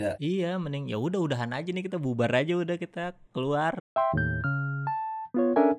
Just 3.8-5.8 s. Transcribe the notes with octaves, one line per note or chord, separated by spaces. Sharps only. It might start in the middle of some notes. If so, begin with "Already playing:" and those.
E5 G5 C6
D#2 A2 G6
C#3 F6
A5
B3 F4 C#5
C#4 D4 A4 A#4 E5 G#5